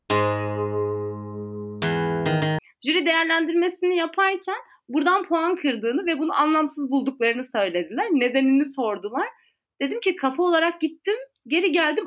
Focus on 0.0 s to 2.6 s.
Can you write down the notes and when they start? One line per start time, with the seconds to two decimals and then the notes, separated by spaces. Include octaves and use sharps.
0.10 G#2 G#3
1.82 E2 E3
2.26 D#3
2.42 D#3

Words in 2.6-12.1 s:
Jüri değerlendirmesini yaparken buradan puan kırdığını ve bunu anlamsız bulduklarını söylediler. Nedenini sordular. Dedim ki kafa olarak gittim geri geldim.